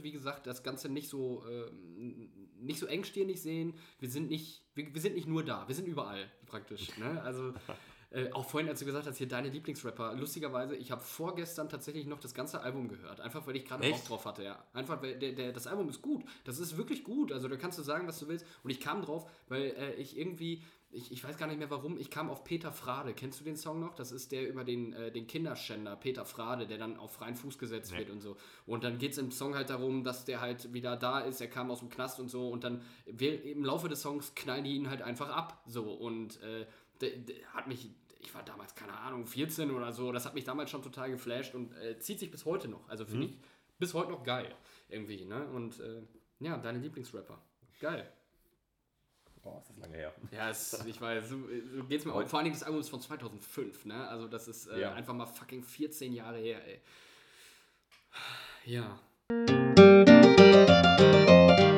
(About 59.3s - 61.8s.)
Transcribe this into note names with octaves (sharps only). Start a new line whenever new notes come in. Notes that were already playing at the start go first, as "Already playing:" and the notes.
Already playing: A#3
C3
G3
C3 A#3 D4
G4 A#4
G3 A#4 D5
C5 D#5
F2 D5 F5
D5 F5
D#3 G3 C5 D#5
A#4 D5
F2 C5 D#5
D5 F5
D#3 G3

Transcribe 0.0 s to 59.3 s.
Wie gesagt, das Ganze nicht so, ähm, nicht so engstirnig sehen. Wir sind nicht, wir, wir sind nicht nur da, wir sind überall praktisch. Ne? Also äh, auch vorhin, als du gesagt hast, hier deine Lieblingsrapper, lustigerweise, ich habe vorgestern tatsächlich noch das ganze Album gehört. Einfach weil ich gerade Bock drauf hatte, ja. Einfach, weil der, der, das Album ist gut. Das ist wirklich gut. Also da kannst du sagen, was du willst. Und ich kam drauf, weil äh, ich irgendwie, ich, ich weiß gar nicht mehr warum, ich kam auf Peter Frade. Kennst du den Song noch? Das ist der über den, äh, den Kinderschänder, Peter Frade, der dann auf freien Fuß gesetzt Nee. wird und so. Und dann geht es im Song halt darum, dass der halt wieder da ist, er kam aus dem Knast und so. Und dann wir, im Laufe des Songs knallen die ihn halt einfach ab. So. Und äh, hat mich ich war damals, keine Ahnung, 14 oder so, das hat mich damals schon total geflasht und äh, zieht sich bis heute noch. Also finde ich bis heute noch geil. Irgendwie, ne? Und äh, ja, deine Lieblingsrapper. Geil. Boah, ist das lange her. Ja, es, ich weiß, so, so geht's mir auch. Vor allen Dingen das Album ist von 2005, ne? Also das ist äh, Ja. einfach mal fucking 14 Jahre her, ey. Ja.